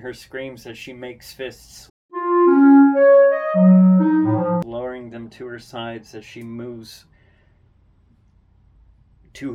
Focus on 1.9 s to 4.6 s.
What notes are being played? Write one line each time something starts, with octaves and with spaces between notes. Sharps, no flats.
F4
C#4
C#5
D#5
F#3
D#4
A2
F3